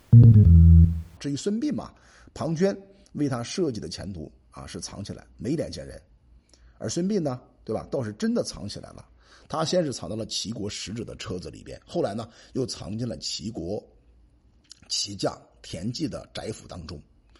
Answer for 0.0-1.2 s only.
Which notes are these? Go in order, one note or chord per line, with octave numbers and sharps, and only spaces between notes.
A#2
A#2
G#2
E2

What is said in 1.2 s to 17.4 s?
至于孙膑嘛，庞涓为他设计的前途啊是藏起来，没脸见人；而孙膑呢，对吧？倒是真的藏起来了。他先是藏到了齐国使者的车子里边，后来呢，又藏进了齐国齐将田忌的宅府当中。